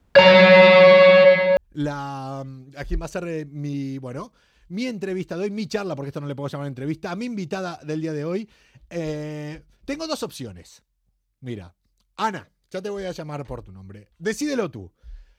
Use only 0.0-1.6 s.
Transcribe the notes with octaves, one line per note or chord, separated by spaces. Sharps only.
C#5 A#5